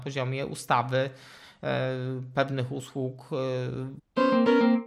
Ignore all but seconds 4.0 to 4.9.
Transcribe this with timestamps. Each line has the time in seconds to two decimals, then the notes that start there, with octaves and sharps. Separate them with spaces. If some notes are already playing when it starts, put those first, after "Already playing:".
4.17 B3 C#4 C5
4.32 A#3 C4
4.46 B3 C#4 A#4
4.60 A#3 C4